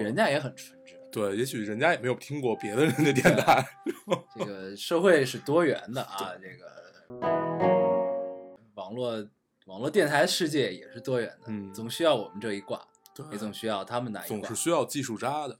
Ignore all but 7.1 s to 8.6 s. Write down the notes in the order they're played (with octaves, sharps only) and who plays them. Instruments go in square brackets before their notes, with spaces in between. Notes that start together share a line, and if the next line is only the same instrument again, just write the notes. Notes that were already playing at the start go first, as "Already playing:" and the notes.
Already playing: [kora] B2
E3 G#3 B3 E4
F#3 A#3 C#4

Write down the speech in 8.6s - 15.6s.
网络网络电台世界也是多元的，嗯总需要我们这一挂，对，也总需要他们那一挂总是。需要技术渣的。